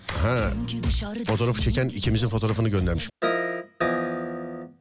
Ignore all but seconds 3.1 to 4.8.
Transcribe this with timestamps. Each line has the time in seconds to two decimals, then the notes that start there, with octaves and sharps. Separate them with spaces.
3.22 F3 E4 A#4 D#5 D#6
3.81 E2 F3 D#5 G#5 D6